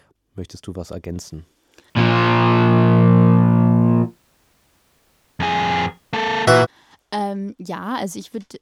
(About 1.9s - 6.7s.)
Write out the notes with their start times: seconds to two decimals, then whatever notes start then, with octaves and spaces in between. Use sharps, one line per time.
1.97 A#2 F3
5.40 F2 G#4
6.13 A#3 A4
6.47 A#2 E3 F#4 E5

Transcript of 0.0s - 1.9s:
Möchtest du was ergänzen?